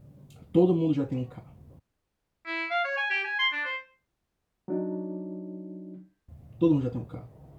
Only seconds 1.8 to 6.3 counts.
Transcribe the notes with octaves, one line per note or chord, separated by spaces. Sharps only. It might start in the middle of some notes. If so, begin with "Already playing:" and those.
E4
F5
C#5
G#5
G4
G#5
C6
D4
C5
F#3 D4 D#4